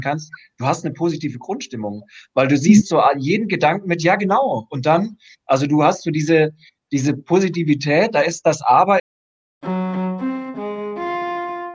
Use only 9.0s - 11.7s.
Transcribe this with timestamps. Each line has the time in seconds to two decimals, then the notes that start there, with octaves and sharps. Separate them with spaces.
9.64 F#3
10.20 C4
10.58 G#3
10.98 F4